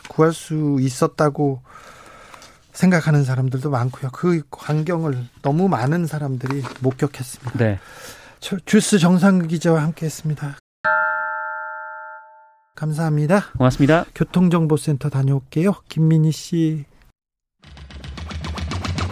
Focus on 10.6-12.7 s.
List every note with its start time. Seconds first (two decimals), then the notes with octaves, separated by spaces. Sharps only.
10.84 D#5 A5 E6 F6 G6 A6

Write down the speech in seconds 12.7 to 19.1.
감사합니다. 고맙습니다. 교통정보센터 다녀올게요. 김민희 씨.